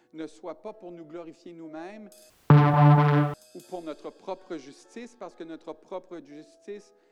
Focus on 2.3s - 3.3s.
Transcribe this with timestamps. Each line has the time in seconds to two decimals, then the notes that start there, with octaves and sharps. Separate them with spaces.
2.50 D3
2.74 D3
2.98 D3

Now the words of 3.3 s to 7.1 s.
ou pour notre propre justice, parce que notre propre justice